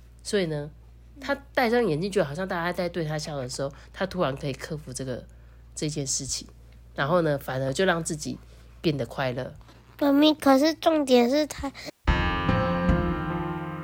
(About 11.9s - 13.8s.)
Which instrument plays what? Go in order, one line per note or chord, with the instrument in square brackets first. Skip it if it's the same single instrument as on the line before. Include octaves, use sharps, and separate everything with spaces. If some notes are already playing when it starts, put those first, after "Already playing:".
[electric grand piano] F2 [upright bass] D#3
[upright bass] F3 [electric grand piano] C4
[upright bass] D#3 [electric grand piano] F4
[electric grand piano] F3